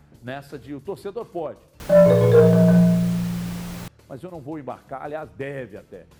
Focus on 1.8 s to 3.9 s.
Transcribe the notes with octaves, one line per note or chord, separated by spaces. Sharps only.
F3 D5
A#2 B4
A#2
A#4
F3
F3
F3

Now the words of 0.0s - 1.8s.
nessa de. O torcedor pode,